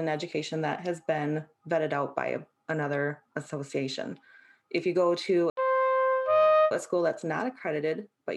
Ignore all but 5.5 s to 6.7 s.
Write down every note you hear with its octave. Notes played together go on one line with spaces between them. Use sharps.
C5
D#5